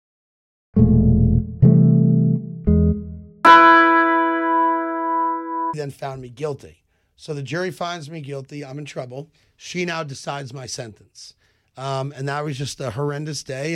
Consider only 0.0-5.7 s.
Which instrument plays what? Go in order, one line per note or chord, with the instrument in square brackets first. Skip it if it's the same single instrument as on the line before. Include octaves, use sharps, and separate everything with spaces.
[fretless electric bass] E1 A#2 G#3 A3
C3 E3 G3 A3
E2 G#3
[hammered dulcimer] E4 B4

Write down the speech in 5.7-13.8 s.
then found me guilty. So the jury finds me guilty. I'm in trouble. She now decides my sentence. Um, and that was just a horrendous day.